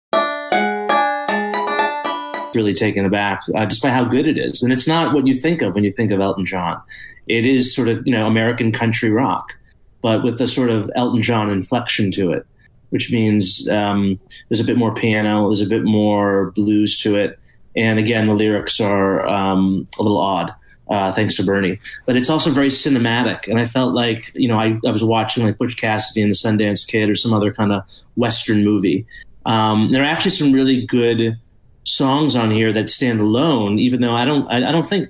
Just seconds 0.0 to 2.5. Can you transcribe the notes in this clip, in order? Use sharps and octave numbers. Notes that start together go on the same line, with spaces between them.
D4 E5
G#3 F#5
D4 G#5
G#3 A5
B5
D4
A5
D4 B5
B5